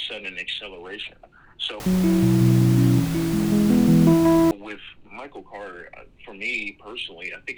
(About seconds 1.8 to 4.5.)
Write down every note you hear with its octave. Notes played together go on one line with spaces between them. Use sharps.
F#3
E4
B2
B2
C#4
C#4
E3
E4
G#3
G#3
B3
E3
E4
E4